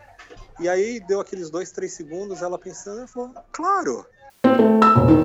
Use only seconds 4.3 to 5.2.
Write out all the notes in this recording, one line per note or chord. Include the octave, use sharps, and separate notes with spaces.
C4
A3
E6
E1
D#3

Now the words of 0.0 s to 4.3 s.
E aí deu aqueles dois, três segundos, ela pensando, ela falou, claro,